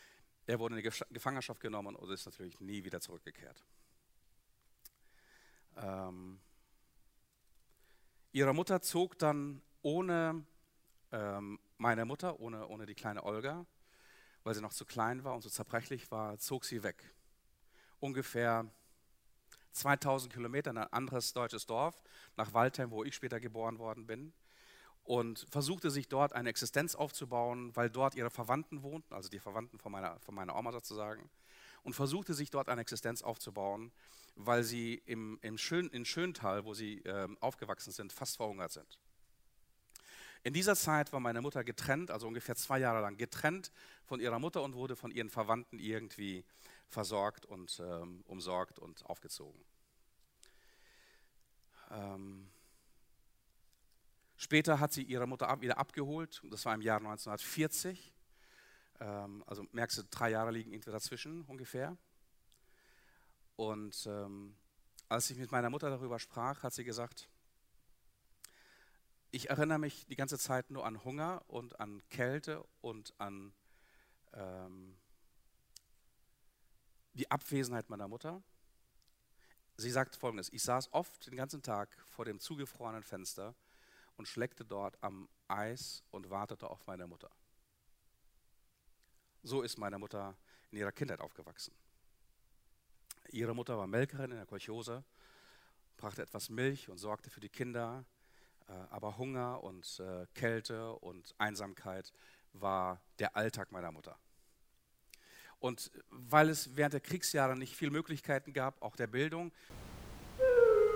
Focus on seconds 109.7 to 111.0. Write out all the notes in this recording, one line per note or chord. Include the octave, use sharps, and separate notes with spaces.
C5
B4
A#4
A4
G#4